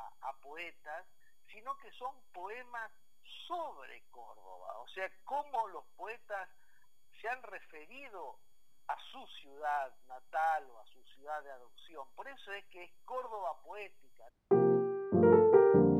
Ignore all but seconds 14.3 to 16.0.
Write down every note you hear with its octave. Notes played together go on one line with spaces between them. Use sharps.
C3 F3 A#3 G4
G2 F3 A3
A#4
A4
G4 A#4
F2 D3 G3 A#3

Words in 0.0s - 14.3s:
a poetas, sino que son poemas sobre Córdoba, o sea, cómo los poetas se han referido a su ciudad natal o a su ciudad de adopción. Por eso es que es Córdoba poética,